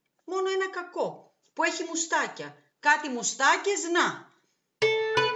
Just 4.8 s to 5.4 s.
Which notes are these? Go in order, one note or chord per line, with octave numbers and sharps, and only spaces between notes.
A4
B4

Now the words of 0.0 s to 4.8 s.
Μόνο ένα κακό, που έχει μουστάκια. Κάτι μουστάκες, να.